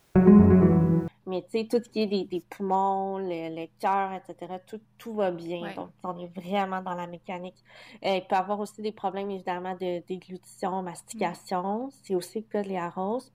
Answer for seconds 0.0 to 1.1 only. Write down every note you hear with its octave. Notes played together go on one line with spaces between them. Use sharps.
F#3
G#3
F#2
F#3
E3